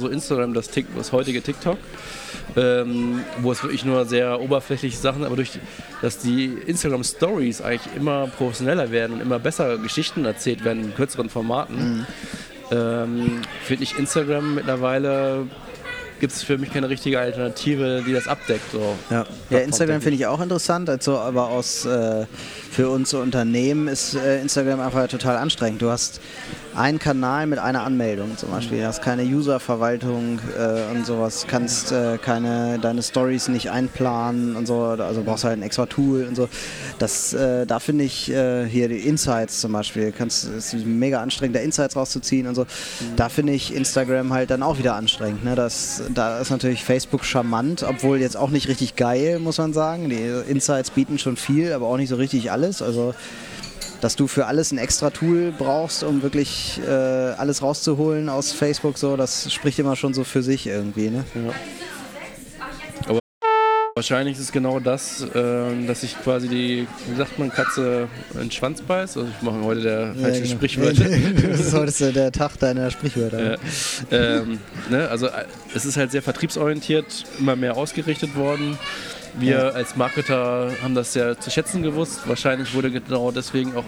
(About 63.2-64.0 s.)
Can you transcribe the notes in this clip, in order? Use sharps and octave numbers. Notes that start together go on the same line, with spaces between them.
A4